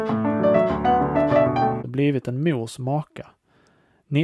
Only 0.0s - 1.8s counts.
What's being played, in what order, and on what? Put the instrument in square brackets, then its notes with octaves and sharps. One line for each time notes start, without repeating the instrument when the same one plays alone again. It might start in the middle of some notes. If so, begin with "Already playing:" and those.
Already playing: [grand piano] A3
A2
D4
[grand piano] F#3 [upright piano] D5
[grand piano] F#3 [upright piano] E5
[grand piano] D2
[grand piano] B3 [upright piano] F#5
[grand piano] D3
[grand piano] D4 [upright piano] E5
[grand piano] B2 [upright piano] D5
[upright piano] E5
[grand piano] B2
[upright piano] G5
[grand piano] A3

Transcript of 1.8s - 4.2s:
och blivit en mors maka. Ni